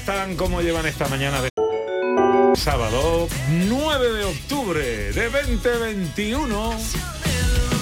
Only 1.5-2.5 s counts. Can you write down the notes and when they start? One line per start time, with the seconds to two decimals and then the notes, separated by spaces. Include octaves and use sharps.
1.57 A4 F#5
1.72 C#5
1.88 F#4
2.02 B3
2.17 G4 F#5
2.33 C#5